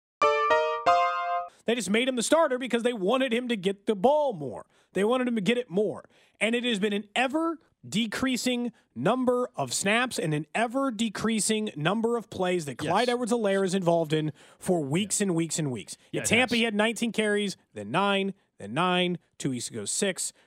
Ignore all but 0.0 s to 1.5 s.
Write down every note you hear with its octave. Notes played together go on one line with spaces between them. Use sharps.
A4 D5 D6
A#4 D#5 A#5
C5 F5 C6 D#6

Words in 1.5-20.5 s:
They just made him the starter because they wanted him to get the ball more. They wanted him to get it more. And it has been an ever decreasing number of snaps and an ever decreasing number of plays that Clyde Edwards Helaire is involved in for weeks and weeks and weeks. Yeah, Tampa, he had 19 carries, then nine, then nine, two weeks ago, six,